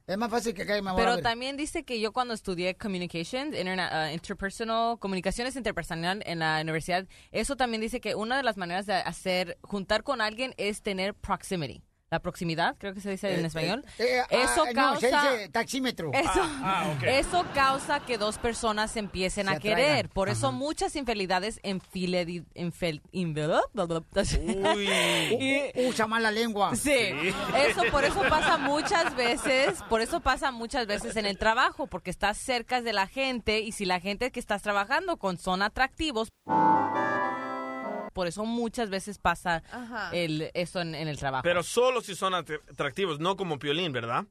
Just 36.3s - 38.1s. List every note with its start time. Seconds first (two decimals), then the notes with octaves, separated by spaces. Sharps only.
36.48 G#2 E3 G3 A3 C4 D4
36.74 C#4 G4
36.94 B2 E4 G4 C#5 D5 D6
37.22 C4 E5
37.83 F#3 G#3 A#3